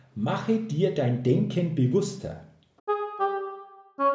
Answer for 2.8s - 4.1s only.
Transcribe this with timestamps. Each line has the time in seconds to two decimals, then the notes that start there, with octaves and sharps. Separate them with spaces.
2.88 G#4
3.20 G4
3.99 C#4